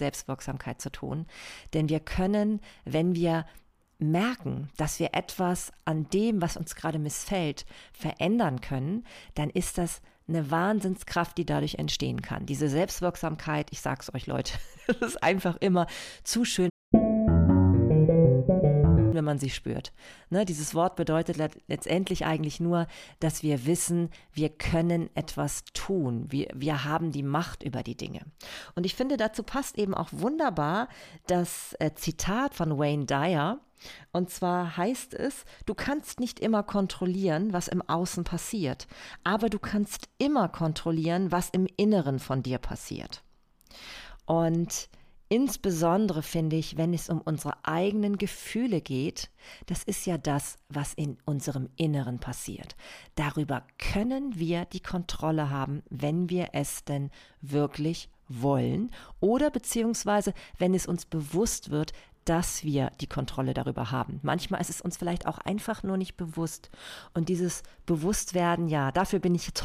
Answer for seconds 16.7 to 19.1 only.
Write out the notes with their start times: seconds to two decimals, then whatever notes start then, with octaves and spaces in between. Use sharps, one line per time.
16.94 A3
17.27 E2
17.49 F#2
17.73 A#2
17.90 D#3
18.09 E3
18.24 C3
18.49 F#3
18.63 D3
18.83 E2
18.97 A2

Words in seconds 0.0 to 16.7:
Selbstwirksamkeit zu tun. Denn wir können, wenn wir merken, dass wir etwas an dem, was uns gerade missfällt, verändern können, dann ist das eine Wahnsinnskraft, die dadurch entstehen kann. Diese Selbstwirksamkeit, ich sag's euch Leute, ist einfach immer zu schön,